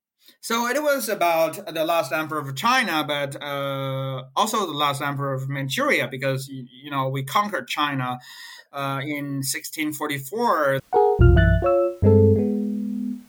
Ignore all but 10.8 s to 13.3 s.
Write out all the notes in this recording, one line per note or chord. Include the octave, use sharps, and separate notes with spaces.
G#4 A#4 F#5
A#1 E2 B2 F4 F6
A#1 F#2 E3 E5 F#6 A6
F4 C#5 E6
G2 G#3 C4 A4
G#3 B3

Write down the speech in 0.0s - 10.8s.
So it was about the last emperor of China, but uh, also the last emperor of Manchuria, because you know we conquered China uh, in 1644.